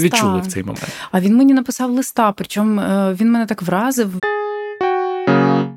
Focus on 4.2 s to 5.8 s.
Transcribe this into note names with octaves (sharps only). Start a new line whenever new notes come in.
G#4 A6
F#4 G5
C#3 F#3 A#3 G#4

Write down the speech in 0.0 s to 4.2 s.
ви відчули в цей момент? А він мені написав листа. Причому е, він мене так вразив.